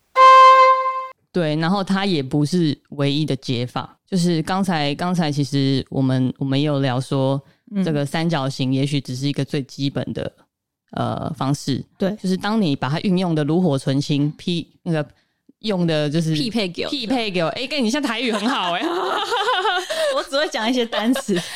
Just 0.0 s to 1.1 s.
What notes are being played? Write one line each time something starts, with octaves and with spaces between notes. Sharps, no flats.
C5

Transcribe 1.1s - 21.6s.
对，然后它也不是唯一的解法。就是刚才刚才其实我们我们也有聊说，嗯，这个三角形也许只是一个最基本的呃方式。对，就是当你把它运用的炉火纯青，P 那个。用的就是匹配给匹配给我，哎，跟你像台语很好哎，我只会讲一些单词